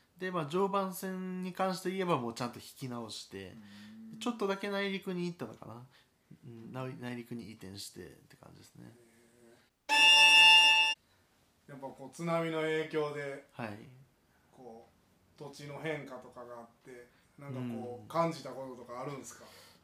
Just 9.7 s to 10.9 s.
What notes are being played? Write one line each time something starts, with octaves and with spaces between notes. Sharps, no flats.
A5 F7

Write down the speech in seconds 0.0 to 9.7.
で、まあ、常磐線に関して言えばもうちゃんと引き直して。ちょっとだけ内陸に行ったのかな、うん、内陸に移転してって感じですね